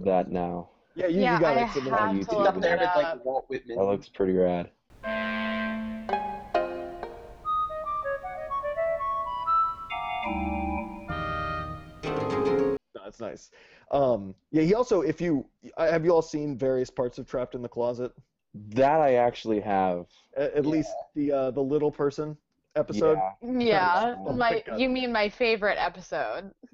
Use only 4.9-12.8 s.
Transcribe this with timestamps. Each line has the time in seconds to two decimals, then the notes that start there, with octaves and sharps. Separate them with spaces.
5.04 G2 A3 C5 E5
6.09 G3 G#5
6.54 C4 F4 D#5
7.03 A#4
7.45 D#6
7.69 D#5
7.85 D6
8.04 C#5
8.23 F#5
8.36 D#5
8.50 C#6
8.63 D5
8.76 E5
8.99 C#6
9.25 B5
9.46 E6
9.91 F5 F#5 G#5 A#5 D6
10.25 D2 G3 D#4 E4 G5 G#5
11.09 A#1 E2 D#3 G4 D5 D#5 F5
12.03 D#3 G3 A3 C4 D4 F#4
12.16 A2 G#4
12.30 F#2 A2 D#3 G#3 G#4
12.45 D3 F3 A#4 C6
12.59 C#5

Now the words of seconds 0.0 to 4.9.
that now. Yeah, you, yeah, you got I it. It's in have on YouTube. He's look up there with like Walt Whitman. That looks pretty rad.